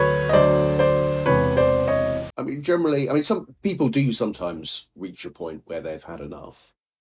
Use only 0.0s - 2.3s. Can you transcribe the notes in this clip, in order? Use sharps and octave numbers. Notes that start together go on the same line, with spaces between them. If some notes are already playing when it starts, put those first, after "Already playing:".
Already playing: D2 D3 F#3 B4 C#5
D#5
D2 D3 F#3 C5 D5
C5 D5
E1 E2 C3 E3 B4 C#5
C5 D5
C#5 D#5